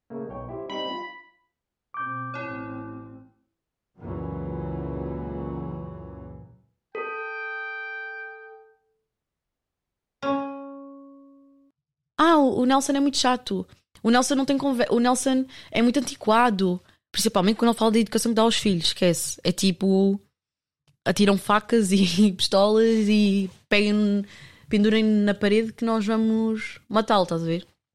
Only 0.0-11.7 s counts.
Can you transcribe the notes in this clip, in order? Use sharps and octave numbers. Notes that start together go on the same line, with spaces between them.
C#3 A3 A#3
B1 C#5 G5
E4 G4 C5
G3 C4 D#4 B5
F4
B2 C4 D6 G6
A1 C4 E4 C#5
C#2 F#2 A#2 E3 F#3
A4 G5
C#4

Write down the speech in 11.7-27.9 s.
Ah, o Nelson é muito chato. O Nelson não tem conversa. O Nelson é muito antiquado. Principalmente quando ele fala da educação que dá aos filhos. Esquece. É tipo. Atiram facas e pistolas e peguem, pendurem na parede que nós vamos matá-lo, estás a ver?